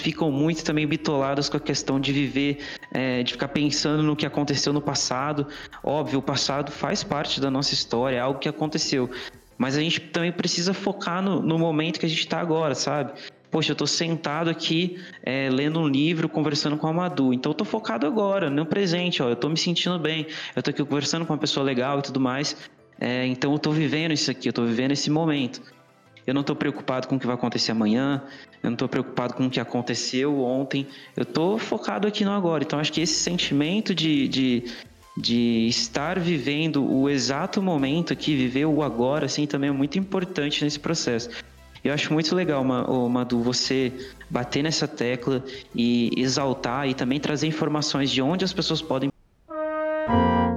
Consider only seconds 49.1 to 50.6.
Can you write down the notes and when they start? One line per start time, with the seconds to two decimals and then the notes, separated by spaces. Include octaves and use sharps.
49.50 D#4 D#5
50.07 F2 A#3 G4 B5